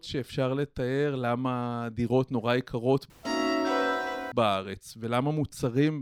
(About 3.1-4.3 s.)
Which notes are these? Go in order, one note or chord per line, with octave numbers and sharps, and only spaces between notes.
A#3 B3 C#4 D#4 F#4 E5 A#5
B4 C5 F#5 G6